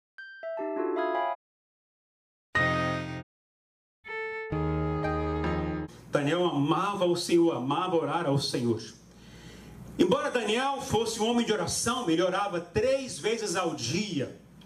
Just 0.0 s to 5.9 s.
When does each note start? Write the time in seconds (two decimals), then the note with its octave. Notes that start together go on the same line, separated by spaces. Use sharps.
0.18 G6
0.43 E5
0.57 D#4 G4 A5
0.76 D4 F4 F#4 A4
0.96 E5 F5 B5 D#6 F6 G#6
1.15 C#5 F5 G5 G#5 B5
2.55 F2 C3 D#4 D#5 A#6
4.06 A4
4.52 D#2 D#3 G#4
5.03 D#2 D#5 G5
5.44 F2 D#4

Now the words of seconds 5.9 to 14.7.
Daniel amava o Senhor, amava orar ao Senhor. Embora Daniel fosse um homem de oração, ele orava três vezes ao dia.